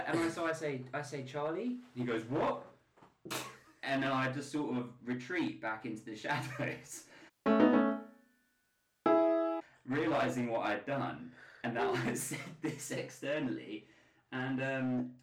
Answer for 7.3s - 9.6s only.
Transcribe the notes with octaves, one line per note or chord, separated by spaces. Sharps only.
A3 C#4
B3 D#4
A3 C#4
E4 G#4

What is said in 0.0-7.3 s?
and I, so I say, I say, Charlie. He goes, what? And then I just sort of retreat back into the shadows,